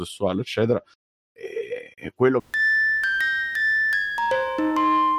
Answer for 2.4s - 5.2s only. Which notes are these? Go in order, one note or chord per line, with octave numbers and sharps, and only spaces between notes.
A6
G6
A#6
A6
G#6
A#5
C5
D#4
C6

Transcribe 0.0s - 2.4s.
sessuale, eccetera. Quello